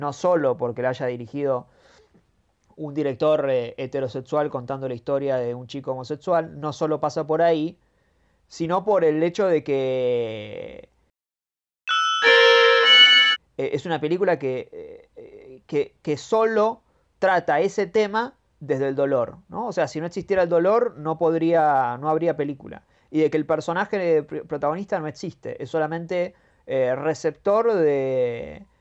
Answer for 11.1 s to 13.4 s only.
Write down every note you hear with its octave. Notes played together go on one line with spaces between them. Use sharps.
E6 F#6 E7
A#4 C5 G#6 A6 D7
F#6 C#7